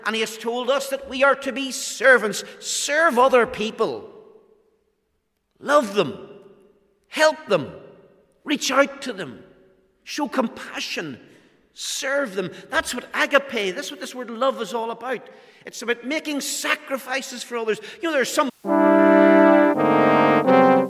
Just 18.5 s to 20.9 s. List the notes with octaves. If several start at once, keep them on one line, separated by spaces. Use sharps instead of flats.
G3 D4 E4
G#2 D3 A3 A#3 C4 D#4
C#3 F#3 G3 B3 C4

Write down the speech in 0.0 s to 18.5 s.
and He has told us that we are to be servants. Serve other people. Love them. Help them. Reach out to them. Show compassion. Serve them. That's what agape, that's what this word love is all about. It's about making sacrifices for others. You know, there are some